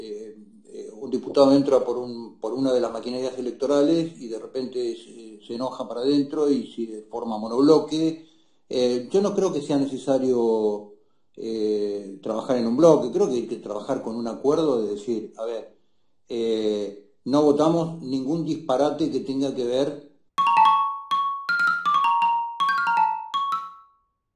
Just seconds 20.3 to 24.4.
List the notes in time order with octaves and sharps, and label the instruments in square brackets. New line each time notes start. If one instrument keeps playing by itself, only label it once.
[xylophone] C#6
A#5
A5
C#6
C#6
F6
F6
E6
D6
C#6
A#5
A#5
C#6
G6
F6
A#5
A5
C#6
E6